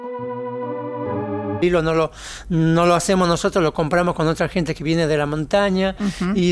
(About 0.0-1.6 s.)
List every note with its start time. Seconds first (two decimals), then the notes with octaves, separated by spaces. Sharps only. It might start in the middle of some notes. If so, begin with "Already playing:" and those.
Already playing: B3 B4
0.18 B2
0.63 D4
1.06 G#2 G#4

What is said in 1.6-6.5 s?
hilo no lo, no lo hacemos nosotros, lo compramos con otra gente que viene de la montaña. Y